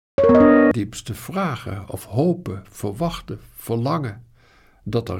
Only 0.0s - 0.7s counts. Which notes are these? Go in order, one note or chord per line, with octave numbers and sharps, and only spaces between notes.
C#5
A#4
B3
D#5
D4